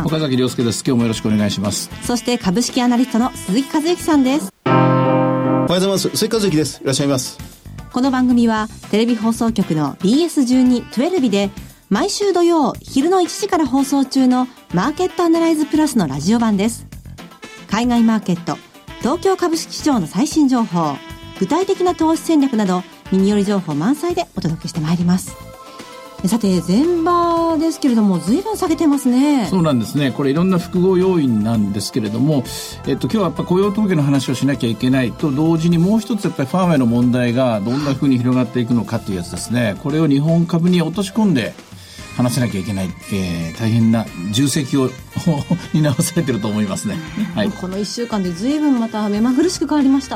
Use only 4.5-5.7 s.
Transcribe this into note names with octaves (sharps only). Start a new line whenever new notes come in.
C3 F3 C4 D#4
C3 F3 C4 D#4
C3 F3 C4 D#4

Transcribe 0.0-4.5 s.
岡崎良介です。今日もよろしくお願いします。そして株式アナリストの鈴木一之さんです。